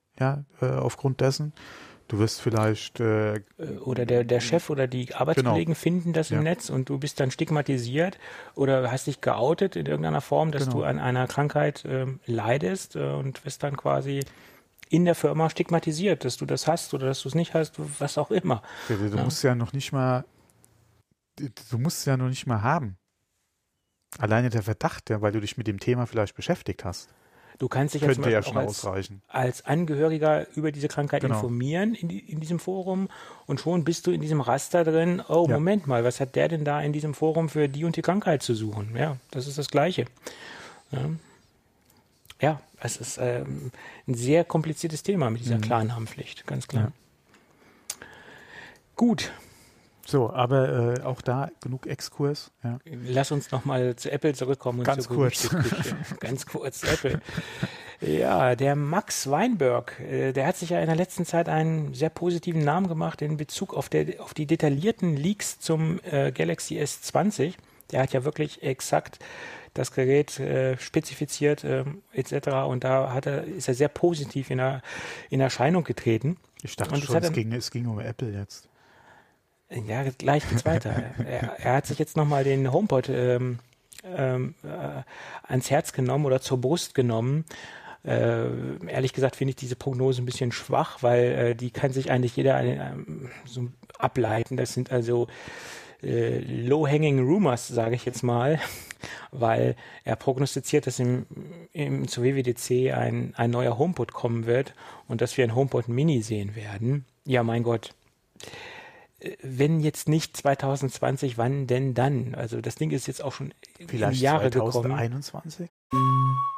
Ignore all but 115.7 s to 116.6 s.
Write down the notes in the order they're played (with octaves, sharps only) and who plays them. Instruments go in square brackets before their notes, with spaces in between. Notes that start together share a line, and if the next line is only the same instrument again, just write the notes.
[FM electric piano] C3 [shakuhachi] C#6